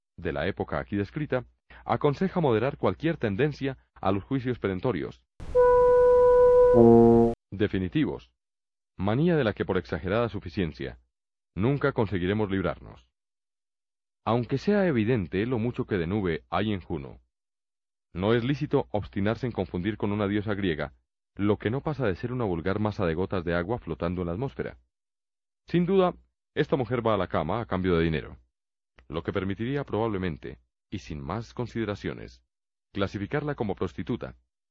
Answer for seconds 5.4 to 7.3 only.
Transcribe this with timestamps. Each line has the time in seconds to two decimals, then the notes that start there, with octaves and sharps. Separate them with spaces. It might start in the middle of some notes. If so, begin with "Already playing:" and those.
5.55 B4
6.75 A#2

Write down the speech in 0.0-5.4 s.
de la época aquí descrita, aconseja moderar cualquier tendencia a los juicios perentorios,